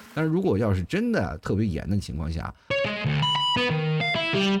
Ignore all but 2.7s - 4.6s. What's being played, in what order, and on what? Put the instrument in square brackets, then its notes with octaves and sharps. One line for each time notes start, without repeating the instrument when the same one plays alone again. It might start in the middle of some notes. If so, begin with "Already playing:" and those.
[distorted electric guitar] C#5
G#3
D2
B5
B5
B3
D#3
F5
E4
G3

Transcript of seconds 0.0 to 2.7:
但是如果要是真的特别严的情况下，